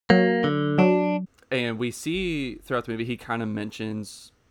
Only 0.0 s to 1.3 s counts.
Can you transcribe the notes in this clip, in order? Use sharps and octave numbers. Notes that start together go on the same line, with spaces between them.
F#3 A#3
D3
F#3 D4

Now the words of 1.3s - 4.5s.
and we see throughout the movie he kind of mentions